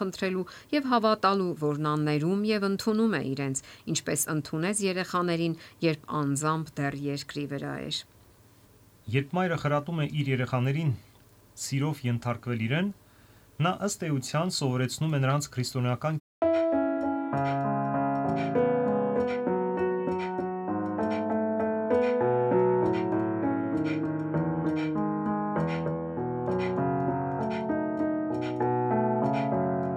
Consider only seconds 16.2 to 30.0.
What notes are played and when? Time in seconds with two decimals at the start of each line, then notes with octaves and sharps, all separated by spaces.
16.42 E4
16.72 C#4
17.03 C#4
17.33 C#3
17.64 G#3
17.94 C#3
18.24 A1
18.55 B3
18.86 G#3
19.16 B3
19.47 F#3
19.77 F#4
20.07 F#3
20.38 F#3
20.68 G#2
20.98 A3
21.30 A3
21.60 A3
21.90 B3
22.20 B2
22.51 F#3
22.82 A2
23.12 A2
23.43 C#4
23.72 D#3
24.03 D#3
24.34 E2
24.64 D#3
24.95 G#3
25.26 G#3
25.56 E2
25.86 E2
26.17 B2
26.48 F#2
26.78 C#3
27.08 F#3
27.39 A3
27.69 D#4
28.00 D#4
28.30 B2
28.60 B2
28.91 A3
29.22 C#3
29.52 F#2